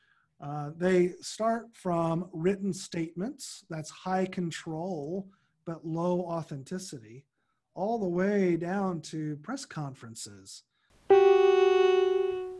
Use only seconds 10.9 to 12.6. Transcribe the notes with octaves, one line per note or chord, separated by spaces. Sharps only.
F#4 G4